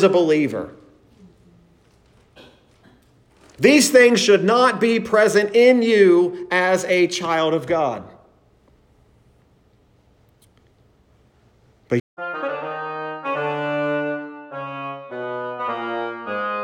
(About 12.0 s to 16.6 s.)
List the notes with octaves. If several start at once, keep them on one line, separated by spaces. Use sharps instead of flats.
F3 F4
D#3 D#4
C#4
D3 D4
D#3 D#4
C#4
D3 D4
C#3 C#4
B2 B3
B3
A#2 A#3
G#2 G#3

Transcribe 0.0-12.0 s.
a believer. These things should not be present in you as a child of God. But